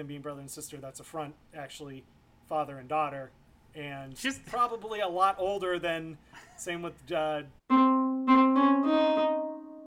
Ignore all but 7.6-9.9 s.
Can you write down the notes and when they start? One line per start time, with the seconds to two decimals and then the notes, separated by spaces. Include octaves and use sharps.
7.70 C4
8.28 C4
8.56 C#4
8.85 D#4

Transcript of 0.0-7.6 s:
them being brother and sister, that's a front actually father and daughter, and Just- probably a lot older than same with uh,